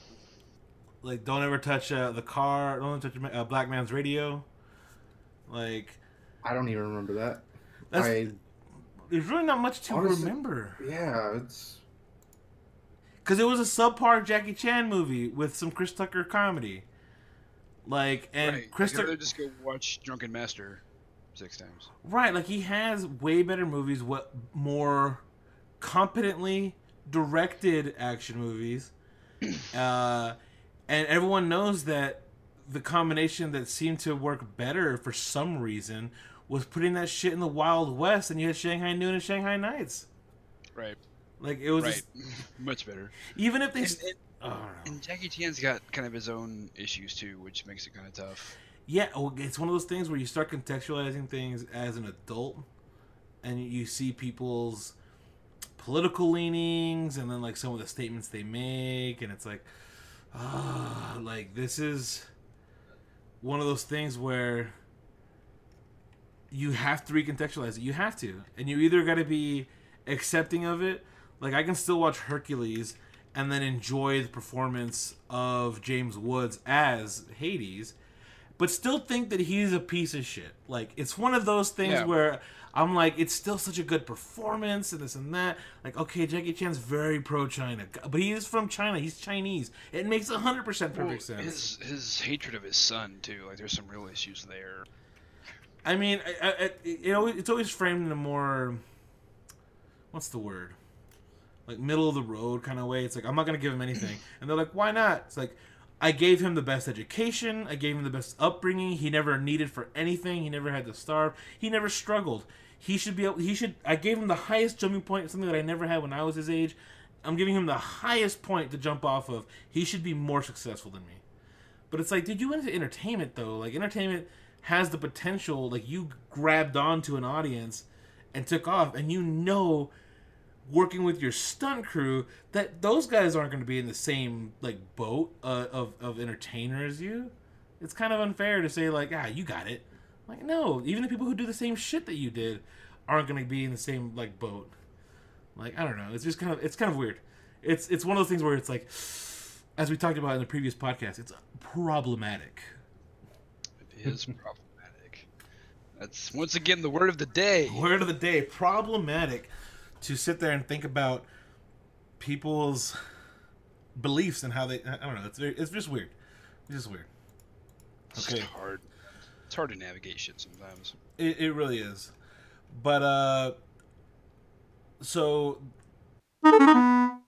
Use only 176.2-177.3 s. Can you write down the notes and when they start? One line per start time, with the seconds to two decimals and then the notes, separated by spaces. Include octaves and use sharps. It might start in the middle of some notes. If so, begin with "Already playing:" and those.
176.45 D#4
176.52 A4
176.59 C#4
176.67 D#4
176.74 B3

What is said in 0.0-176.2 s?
like don't ever touch uh, the car, don't touch a uh, black man's radio. Like I don't even remember that. that's I there's really not much to Honestly- remember yeah, it's because it was a subpar Jackie Chan movie with some Chris Tucker comedy. Like and right. Chris Tucker. just go watch Drunken Master six times. Right, like he has way better movies, what more competently directed action movies. uh, and everyone knows that the combination that seemed to work better for some reason was putting that shit in the Wild West, and you had Shanghai Noon and Shanghai Nights. Right. Like it was right. just Much better. even if they. And, and, I and Jackie Chan's got kind of his own issues too, which makes it kind of tough. Yeah, well, it's one of those things where you start contextualizing things as an adult, and you see people's political leanings, and then like some of the statements they make, and it's like, ah, like this is one of those things where you have to recontextualize it. You have to, and you either got to be accepting of it. Like I can still watch Hercules and then enjoy the performance of James Woods as Hades but still think that he's a piece of shit. Like it's one of those things Yeah. where I'm like, it's still such a good performance and this and that. Like, okay, Jackie Chan's very pro China, but he is from China. He's Chinese. It makes hundred percent Well, perfect sense. his his hatred of his son too. Like there's some real issues there. I mean, I, I, I- it always, it's always framed in a more, what's the word, like middle of the road kind of way. It's like I'm not gonna give him anything, and they're like, why not? It's like I gave him the best education, I gave him the best upbringing. He never needed for anything. He never had to starve. He never struggled. He should be able. He should. I gave him the highest jumping point, something that I never had when I was his age. I'm giving him the highest point to jump off of. He should be more successful than me. But it's like, dude, you went into entertainment though. Like entertainment has the potential. Like you grabbed onto an audience and took off, and you know, working with your stunt crew, that those guys aren't going to be in the same like boat uh, of of entertainer as you. It's kind of unfair to say like, ah, you got it. Like no, even the people who do the same shit that you did aren't going to be in the same like boat. Like I don't know. It's just kind of it's kind of weird. It's it's one of those things where it's like, as we talked about in the previous podcast, it's problematic. It is problematic. That's once again the word of the day. Word of the day: problematic. To sit there and think about people's beliefs and how they. I don't know. It's very, it's just weird. It's just weird. okay It's hard. It's hard to navigate shit sometimes. It, it really is. But uh so